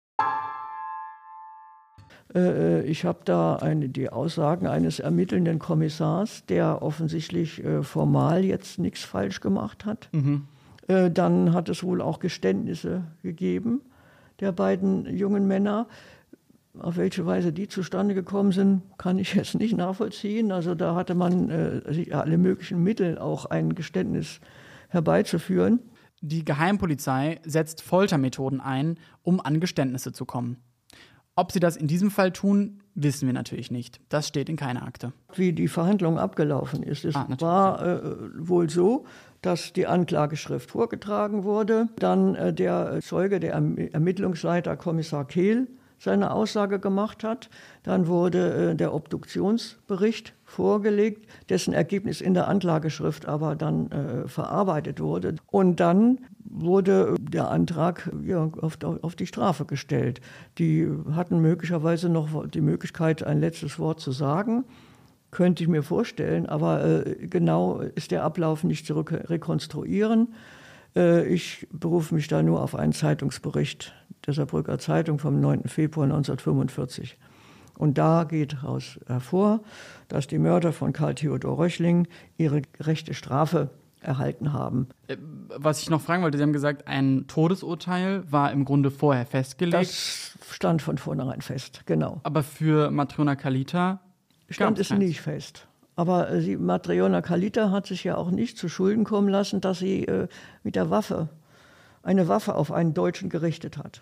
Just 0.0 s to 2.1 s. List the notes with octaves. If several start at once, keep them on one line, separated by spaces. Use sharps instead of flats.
A5 C6 D6 E6 G#6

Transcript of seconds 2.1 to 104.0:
äh, ich habe da eine, die Aussagen eines ermittelnden Kommissars, der offensichtlich äh, formal jetzt nichts falsch gemacht hat. Mhm. Äh, dann hat es wohl auch Geständnisse gegeben der beiden jungen Männer. Auf welche Weise die zustande gekommen sind, kann ich jetzt nicht nachvollziehen. Also da hatte man äh, alle möglichen Mittel, auch ein Geständnis herbeizuführen. Die Geheimpolizei setzt Foltermethoden ein, um an Geständnisse zu kommen. Ob sie das in diesem Fall tun, wissen wir natürlich nicht. Das steht in keiner Akte. Wie die Verhandlung abgelaufen ist. Es ah, war äh, wohl so, dass die Anklageschrift vorgetragen wurde, dann äh, der Zeuge, der erm Ermittlungsleiter Kommissar Kehl, seine Aussage gemacht hat. Dann wurde äh, der Obduktionsbericht vorgelegt, dessen Ergebnis in der Anklageschrift aber dann äh, verarbeitet wurde. Und dann wurde der Antrag ja, auf, auf, die Strafe gestellt. Die hatten möglicherweise noch die Möglichkeit, ein letztes Wort zu sagen. Könnte ich mir vorstellen, aber äh, genau ist der Ablauf nicht zu rekonstruieren. Äh, ich berufe mich da nur auf einen Zeitungsbericht der Saarbrücker Zeitung vom 9. Februar 1945. Und da geht heraus hervor, dass die Mörder von Karl Theodor Röchling ihre gerechte Strafe erhalten haben. Äh, was ich noch fragen wollte, Sie haben gesagt, ein Todesurteil war im Grunde vorher festgelegt. Das stand von vornherein fest, genau. Aber für Matrona Kalita stand es nicht fest. Aber äh, sie, Matriona Kalita hat sich ja auch nicht zu Schulden kommen lassen, dass sie äh, mit der Waffe eine Waffe auf einen Deutschen gerichtet hat.